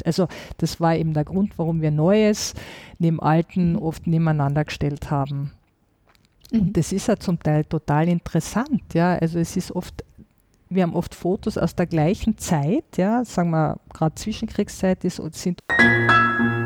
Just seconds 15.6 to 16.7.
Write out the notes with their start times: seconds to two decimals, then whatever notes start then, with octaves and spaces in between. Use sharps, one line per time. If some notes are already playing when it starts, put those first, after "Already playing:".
15.70 A#6
15.79 A#2 G#6 B6
16.09 E6 G#6
16.39 A#2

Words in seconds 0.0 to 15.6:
Also das war eben der Grund, warum wir Neues neben Alten oft nebeneinander gestellt haben. Und mhm. das ist ja zum Teil total interessant, ja. Also es ist oft, wir haben oft Fotos aus der gleichen Zeit, ja, sagen wir gerade Zwischenkriegszeit ist, sind